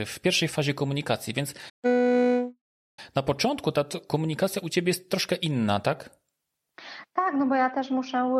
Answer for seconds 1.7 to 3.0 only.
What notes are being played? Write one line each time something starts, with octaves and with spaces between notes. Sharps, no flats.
B3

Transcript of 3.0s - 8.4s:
na początku ta komunikacja u ciebie jest troszkę inna, tak? Tak, no bo ja też muszę